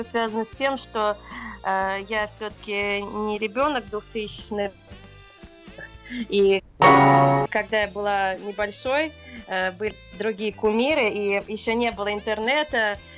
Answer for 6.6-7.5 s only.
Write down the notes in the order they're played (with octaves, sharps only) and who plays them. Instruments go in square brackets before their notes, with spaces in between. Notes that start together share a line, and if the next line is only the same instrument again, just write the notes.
[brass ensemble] C#3 [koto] F#3 G3 B3 [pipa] F4 C#5 A#5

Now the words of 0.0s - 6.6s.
связано с тем, что э, я все-таки не ребенок 2000-х, и